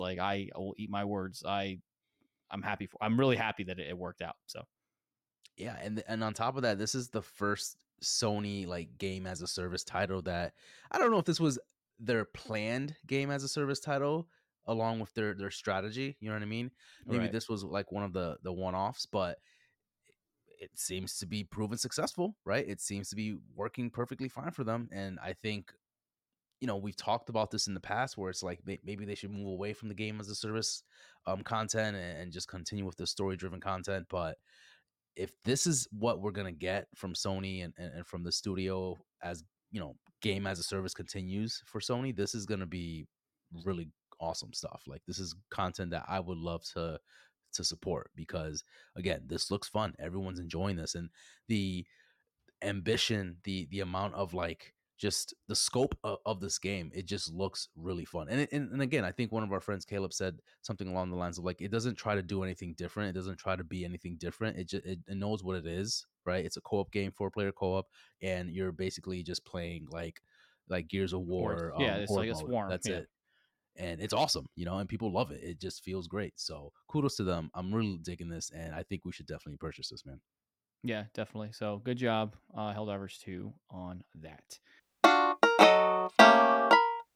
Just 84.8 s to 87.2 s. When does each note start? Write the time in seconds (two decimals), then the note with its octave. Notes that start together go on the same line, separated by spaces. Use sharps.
85.04 D4 F4 F#4
85.43 A#4
85.59 F#3 F#4 A4 A#4 D#5
86.19 A3 A#3 C#4 G4
86.71 A#4 B5